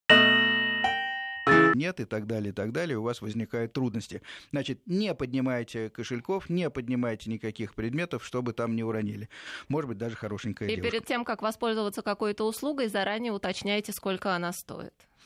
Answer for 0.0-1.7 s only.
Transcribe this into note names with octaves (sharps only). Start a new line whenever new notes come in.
B2 A3 D#5 A#6 E7 F#7
G5
C#3 E3 E6 A6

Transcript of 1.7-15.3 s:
нет и так далее, и так далее, у вас возникают трудности. Значит, не поднимайте кошельков, не поднимайте никаких предметов, чтобы там не уронили. Может быть, даже хорошенькая И девушка. перед тем, как воспользоваться какой-то услугой, заранее уточняйте, сколько она стоит.